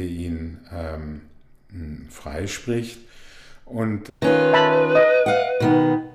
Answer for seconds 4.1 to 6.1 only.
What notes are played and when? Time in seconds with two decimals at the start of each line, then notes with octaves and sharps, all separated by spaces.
4.22 D#3 C#4 F4 B4
4.53 E5 A5 B5
4.95 D#5
5.26 F5 F#5
5.60 B2 D#3 B3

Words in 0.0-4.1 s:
ihn ähm, freispricht. Und